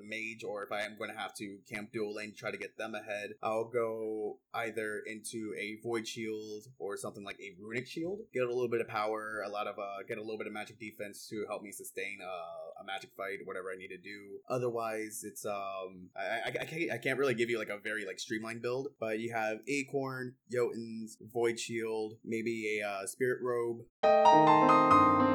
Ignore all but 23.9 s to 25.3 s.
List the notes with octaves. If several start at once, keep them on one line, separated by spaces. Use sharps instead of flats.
A3 D#5 G5
G5 A#5
D#3
A5 C6
C4
C6 D#6
G2 C6 D#6
C4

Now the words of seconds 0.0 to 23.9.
Mage, or if I am going to have to camp dual lane to try to get them ahead, I'll go either into a Void Shield or something like a Runic Shield. Get a little bit of power, a lot of uh, get a little bit of magic defense to help me sustain uh, a magic fight, whatever I need to do. Otherwise, it's um I, I, I can't I can't really give you like a very like streamlined build, but you have Acorn, Jotuns, Void Shield, maybe a uh, Spirit Robe,